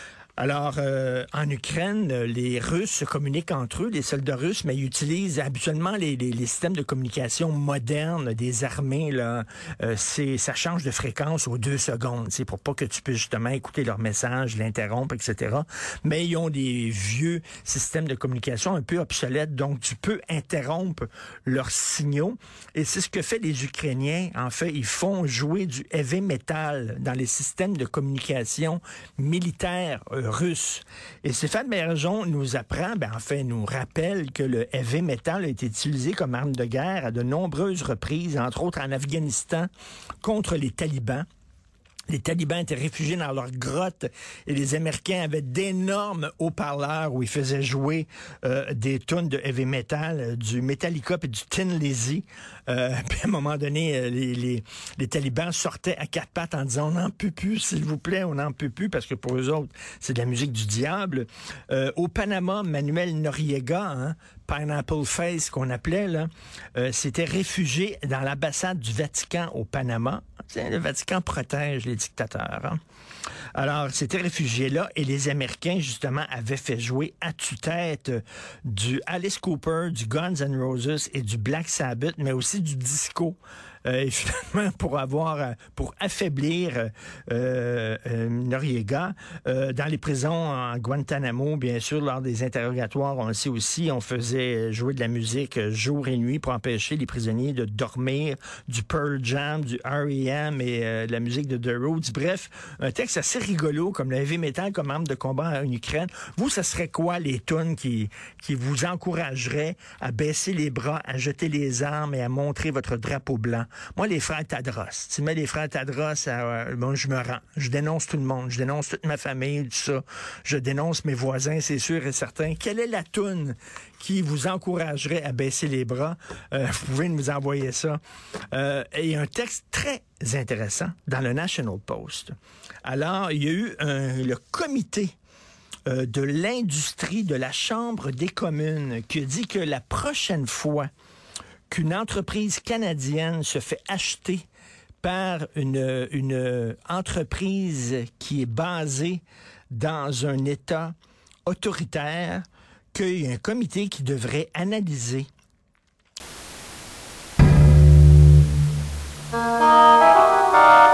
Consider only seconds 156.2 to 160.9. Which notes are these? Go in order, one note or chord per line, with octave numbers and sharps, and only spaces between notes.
D2
A#3
A#3 D#4 D#5
E4 E5 G#5
F#4 G4
D#4 D5 F5 F#5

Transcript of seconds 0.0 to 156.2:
Alors, euh, en Ukraine, les Russes se communiquent entre eux, les soldats russes, mais ils utilisent habituellement les, les, les systèmes de communication modernes des armées. Là, euh, c'est ça change de fréquence aux deux secondes, c'est pour pas que tu puisses justement écouter leur message, l'interrompre, etc. Mais ils ont des vieux systèmes de communication un peu obsolètes, donc tu peux interrompre leurs signaux. Et c'est ce que fait les Ukrainiens. En fait, ils font jouer du heavy metal dans les systèmes de communication militaires euh, Et Stéphane Bergeon nous apprend, en fait, nous rappelle que le heavy metal a été utilisé comme arme de guerre à de nombreuses reprises, entre autres en Afghanistan, contre les talibans. Les talibans étaient réfugiés dans leur grotte et les Américains avaient d'énormes haut-parleurs où ils faisaient jouer euh, des tonnes de heavy metal, euh, du Metallica et du Tin Lizzy. Euh, puis à un moment donné, euh, les, les, talibans sortaient à quatre pattes en disant on n'en peut plus, s'il vous plaît, on n'en peut plus parce que pour eux autres, c'est de la musique du diable. Euh, au Panama, Manuel Noriega, hein, Pineapple Face qu'on appelait, là, s'était réfugié dans l'ambassade du Vatican au Panama. Le Vatican protège les dictateurs. hein. Alors, c'était réfugié là et les Américains, justement, avaient fait jouer à tue-tête euh, du Alice Cooper, du Guns N' Roses et du Black Sabbath, mais aussi du disco. Euh, et finalement, pour avoir, euh, pour affaiblir euh, Noriega, dans les prisons en Guantanamo, bien sûr, lors des interrogatoires, on le sait aussi, on faisait jouer de la musique jour et nuit pour empêcher les prisonniers de dormir, du Pearl Jam, du R.E.M. et la musique de The Roads. Bref, un texte assez rigolo, comme le heavy metal comme arme de combat en Ukraine. Vous, ce serait quoi les tunes qui, qui vous encourageraient à baisser les bras, à jeter les armes et à montrer votre drapeau blanc? Moi, les frères Tadros. Tu mets les frères Tadros, à, bon, je me rends. Je dénonce tout le monde. Je dénonce toute ma famille, tout ça. Je dénonce mes voisins, c'est sûr et certain. Quelle est la tune qui vous encouragerait à baisser les bras? Euh, vous pouvez nous envoyer ça. Euh, et un texte très intéressant dans le National Post. Alors, il y a eu un, le comité euh, de l'industrie de la Chambre des communes qui dit que la prochaine fois qu'une entreprise canadienne se fait acheter par une, une entreprise qui est basée dans un État autoritaire, qu'il y a un comité qui devrait analyser